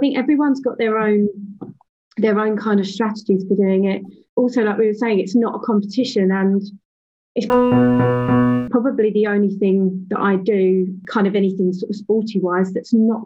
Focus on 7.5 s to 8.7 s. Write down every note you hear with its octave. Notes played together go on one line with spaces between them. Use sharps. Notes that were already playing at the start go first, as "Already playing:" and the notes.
Already playing: B3
B2
B2
B2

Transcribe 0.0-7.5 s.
I think everyone's got their own their own kind of strategies for doing it. Also, like we were saying, it's not a competition and it's